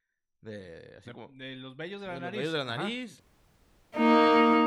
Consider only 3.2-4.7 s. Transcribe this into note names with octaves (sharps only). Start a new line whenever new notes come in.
A#3 D#4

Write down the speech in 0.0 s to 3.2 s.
de, así De, como, de los vellos de la de los nariz. vellos de la Ajá. nariz.